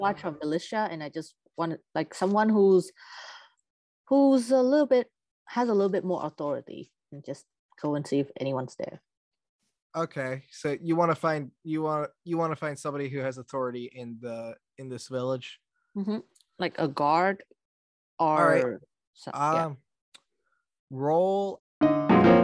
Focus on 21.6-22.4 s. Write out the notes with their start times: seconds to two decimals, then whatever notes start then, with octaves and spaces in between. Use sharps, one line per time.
21.81 D3 D#5
22.10 F#2 B2 F#3 G#3 F4 F#4
22.24 F3 A#3 C4 C#5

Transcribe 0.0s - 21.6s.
watch or militia and I just want like someone who's who's a little bit has a little bit more authority and just go and see if anyone's there. okay so you want to find you want you want to find somebody who has authority in the in this village Mhm. Like a guard or right. so- yeah. um roll